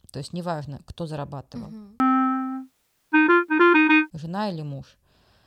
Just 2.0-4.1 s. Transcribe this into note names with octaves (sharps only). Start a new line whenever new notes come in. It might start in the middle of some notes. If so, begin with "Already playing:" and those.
Already playing: C4
D#4
F4
D#4
F4
D#4
D#4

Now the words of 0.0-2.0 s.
То есть неважно, кто зарабатывал, угу.